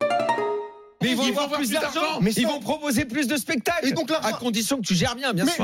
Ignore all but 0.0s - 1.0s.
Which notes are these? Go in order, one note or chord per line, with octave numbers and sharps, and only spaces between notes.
D5
F5
E5
A#5
G#4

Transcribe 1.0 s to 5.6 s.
les- Mais ils vont avoir plus d'argent. Ils vont proposer plus de spectacles. Et donc l'argent- à condition que tu gères bien, bien Mais, sûr.